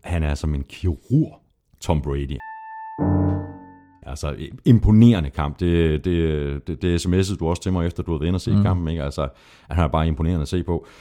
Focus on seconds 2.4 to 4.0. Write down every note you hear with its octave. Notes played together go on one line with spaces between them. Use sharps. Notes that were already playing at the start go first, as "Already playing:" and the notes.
Already playing: A5
F#1 F#2 D3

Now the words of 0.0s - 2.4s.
Han er som en kirurg, Tom Brady.